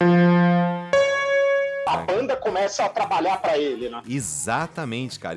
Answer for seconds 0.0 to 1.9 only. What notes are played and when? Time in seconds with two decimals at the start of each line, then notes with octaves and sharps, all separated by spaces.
0.01 F3
0.93 C#5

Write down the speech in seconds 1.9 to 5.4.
a, né? A banda começa a trabalhar pra ele, né? Exatamente, cara.